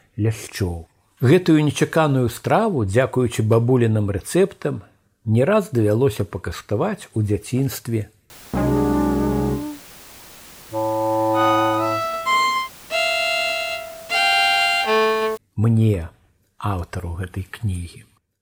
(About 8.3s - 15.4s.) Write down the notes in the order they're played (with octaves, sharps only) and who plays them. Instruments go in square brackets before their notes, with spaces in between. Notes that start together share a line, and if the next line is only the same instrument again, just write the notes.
[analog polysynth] C2 F#3 G#3 [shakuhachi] D4
[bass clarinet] A2
[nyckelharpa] F#5 D#6
E5
C6
[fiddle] E5 F5
F5 G5
A3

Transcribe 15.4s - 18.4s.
мне, аўтару гэтай кнігі.